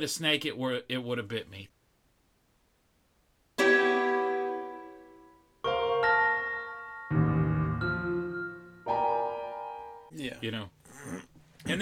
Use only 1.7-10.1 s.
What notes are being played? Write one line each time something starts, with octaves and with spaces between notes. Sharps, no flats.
B3 E4 G4 C#5 G5
A#4 C5 F5 C#6
A5 F6 A#6
A1 D#2
F3 F6
A#4 D5 G5 G#5 A#5 B5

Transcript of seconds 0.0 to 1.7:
a snake it were it would have bit me.